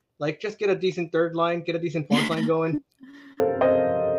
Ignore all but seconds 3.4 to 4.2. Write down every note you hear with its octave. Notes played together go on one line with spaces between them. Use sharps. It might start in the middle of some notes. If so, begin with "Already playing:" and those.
Already playing: A4 A#4 C5 F5
C5 D#5